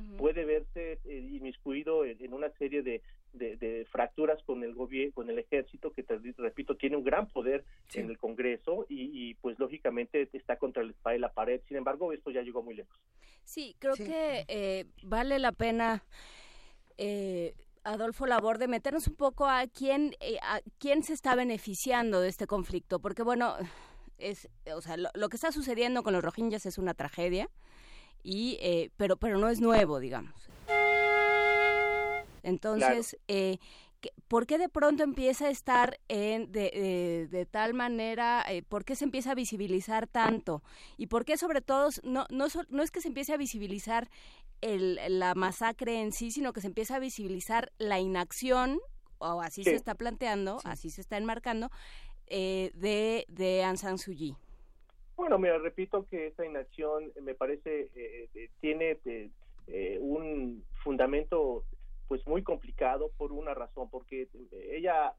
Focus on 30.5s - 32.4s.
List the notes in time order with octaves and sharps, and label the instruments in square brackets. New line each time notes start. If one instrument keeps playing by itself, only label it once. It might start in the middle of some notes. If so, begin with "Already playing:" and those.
[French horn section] G#4 [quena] F5